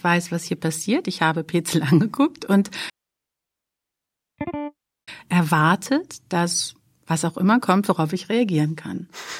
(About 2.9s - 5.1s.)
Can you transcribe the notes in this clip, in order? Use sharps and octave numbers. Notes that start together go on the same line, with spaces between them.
D4
F4
D4